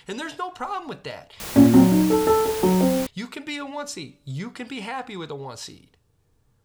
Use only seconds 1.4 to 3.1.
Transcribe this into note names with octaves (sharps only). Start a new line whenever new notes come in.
A#2 C#4
F#3 C4
D#4
A4
A4
A4
F#3
C4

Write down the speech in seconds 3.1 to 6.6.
You can be a one seed. You can be happy with a one seed.